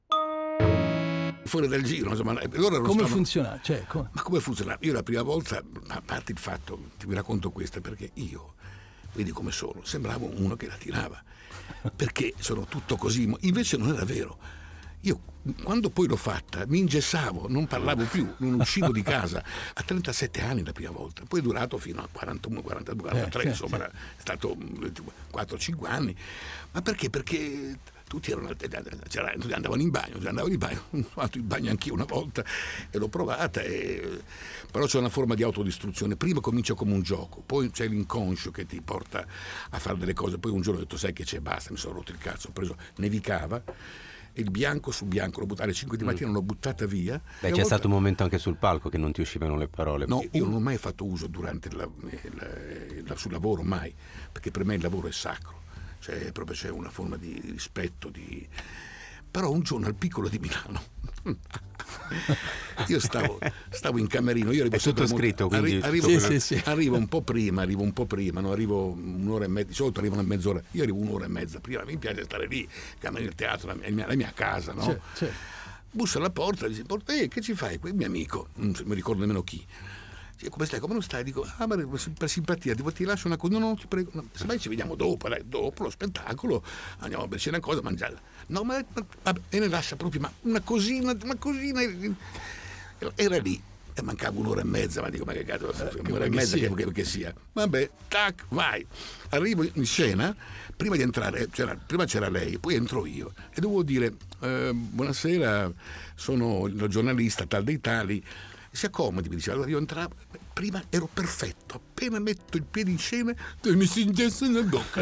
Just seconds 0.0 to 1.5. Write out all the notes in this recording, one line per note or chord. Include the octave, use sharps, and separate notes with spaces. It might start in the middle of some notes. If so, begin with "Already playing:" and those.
D#4 D#6
F#2 A2 E3 C#4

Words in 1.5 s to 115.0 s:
fuori dal giro, insomma. Allora come stavano... funziona? Cioè, come? Ma come funziona? Io la prima volta, a parte il fatto, ti vi racconto questo, perché io, vedi come sono, sembravo uno che la tirava, perché sono tutto così, invece non era vero io quando poi l'ho fatta mi ingessavo, non parlavo più, non uscivo di casa a 37 anni la prima volta, poi è durato fino a 41, 42, 43, eh, insomma, sì. è stato 4-5 anni. Ma perché? Perché tutti, erano, tutti andavano in bagno, andavano in bagno, ho fatto il bagno anch'io una volta e l'ho provata, e... però c'è una forma di autodistruzione, prima comincia come un gioco, poi c'è l'inconscio che ti porta a fare delle cose, poi un giorno ho detto sai che c'è, basta, mi sono rotto il cazzo, ho preso, nevicava il bianco su bianco, l'ho buttata alle 5 di mattina, mm. l'ho buttata via. Beh, c'è volta... stato un momento anche sul palco che non ti uscivano le parole. No, io non ho mai fatto uso durante la, la, la, sul lavoro, mai, perché per me il lavoro è sacro, cioè proprio c'è una forma di rispetto, di... però un giorno al piccolo di Milano io stavo, stavo, in camerino, io arrivo È tutto scritto, quindi... arrivo, sì, sì, sì. arrivo, un po' prima, arrivo un po' prima, no? arrivo un'ora e mezza, di solito arrivo una mezz'ora, io arrivo un'ora e mezza prima, mi piace stare lì, camerino, il teatro, la mia, la mia casa, no? Bussa alla porta, dice, eh, che ci fai? Quel mio amico, non mi ricordo nemmeno chi come stai? Come non stai? Dico, ah, ma per simpatia, ti, ti lascio una cosa. No, no, ti prego. No, se mai ci vediamo dopo, dai, dopo lo spettacolo, andiamo a berci una cosa, a mangiare. No, ma, ma e ne lascia proprio, ma una cosina, una cosina. Era lì. E mancava un'ora e mezza, ma dico, ma che cazzo, eh, un'ora e mezza che, che, che, sia. Vabbè, tac, vai. Arrivo in scena, prima di entrare, c'era, prima c'era lei, poi entro io. E dovevo dire, eh, buonasera, sono il giornalista tal dei tali si accomodi, mi diceva. Allora io entravo, prima ero perfetto, appena metto il piede in scena, mi si ingessa nella bocca,